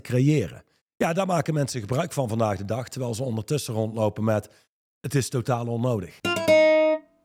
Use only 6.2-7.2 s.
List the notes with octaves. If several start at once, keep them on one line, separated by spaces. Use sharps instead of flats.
F4
E4
D#4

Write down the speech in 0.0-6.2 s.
creëren. Ja, daar maken mensen gebruik van vandaag de dag, terwijl ze ondertussen rondlopen met het is totaal onnodig.